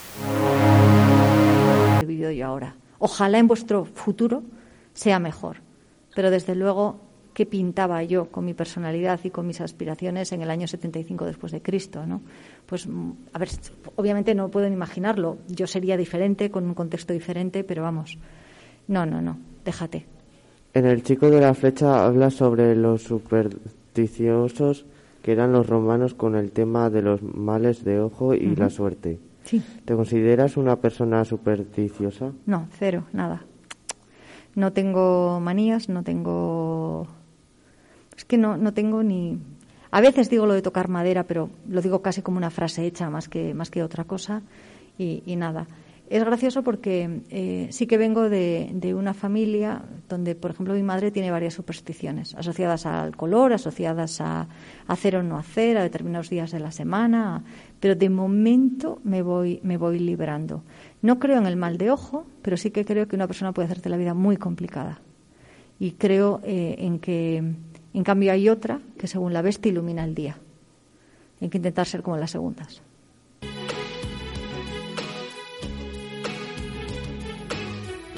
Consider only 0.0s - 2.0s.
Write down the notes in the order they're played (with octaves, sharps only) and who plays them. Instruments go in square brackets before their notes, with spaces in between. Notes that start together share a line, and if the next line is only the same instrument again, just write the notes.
[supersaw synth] G#2 C#3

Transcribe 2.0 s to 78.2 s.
he vivido yo ahora. Ojalá en vuestro futuro sea mejor, pero desde luego qué pintaba yo con mi personalidad y con mis aspiraciones en el año 75 después de Cristo, ¿no? Pues, mm, a ver, obviamente no pueden imaginarlo. Yo sería diferente, con un contexto diferente, pero vamos, no, no, no, déjate. En el chico de la flecha habla sobre los supersticiosos que eran los romanos con el tema de los males de ojo y la suerte. Sí. ¿Te consideras una persona supersticiosa? No, cero, nada. No tengo manías, no tengo es que no, no tengo ni. A veces digo lo de tocar madera, pero lo digo casi como una frase hecha más que, más que otra cosa. Y, nada. Es gracioso porque eh, sí que vengo de, de, una familia donde, por ejemplo, mi madre tiene varias supersticiones asociadas al color, asociadas a hacer o no hacer, a determinados días de la semana, pero de momento me voy, me voy librando. No creo en el mal de ojo, pero sí que creo que una persona puede hacerte la vida muy complicada. Y creo eh, en que en cambio hay otra que según la ves te ilumina el día. Hay que intentar ser como las segundas.